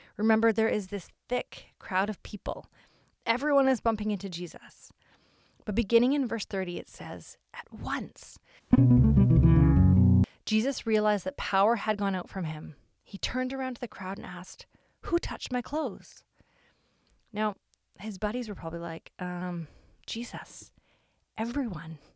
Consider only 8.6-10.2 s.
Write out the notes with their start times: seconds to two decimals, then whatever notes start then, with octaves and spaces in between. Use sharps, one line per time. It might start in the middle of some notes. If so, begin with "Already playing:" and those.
8.73 B3
8.77 B2 C#4
8.90 B3
8.97 C#2
9.04 A3
9.16 B2 G3
9.30 E3
9.36 C#2
9.43 E3
9.56 C#3
9.76 F#2
9.96 B2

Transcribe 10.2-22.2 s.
Jesus realized that power had gone out from him. He turned around to the crowd and asked, Who touched my clothes? Now, his buddies were probably like, um, Jesus, everyone